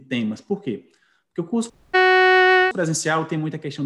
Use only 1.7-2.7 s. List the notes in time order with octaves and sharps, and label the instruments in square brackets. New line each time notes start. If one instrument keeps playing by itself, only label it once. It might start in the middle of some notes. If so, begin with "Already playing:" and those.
[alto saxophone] F#4